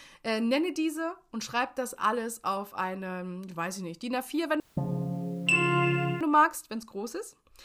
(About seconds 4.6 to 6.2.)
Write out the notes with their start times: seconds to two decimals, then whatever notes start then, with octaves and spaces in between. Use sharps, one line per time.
4.77 C#3 F3
5.49 F4 E7